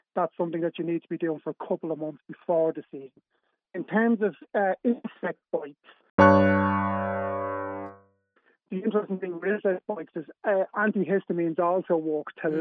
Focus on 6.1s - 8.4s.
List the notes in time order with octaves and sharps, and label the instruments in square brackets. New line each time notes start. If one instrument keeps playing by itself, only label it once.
[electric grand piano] G2 C#5 A5 C#6 F#6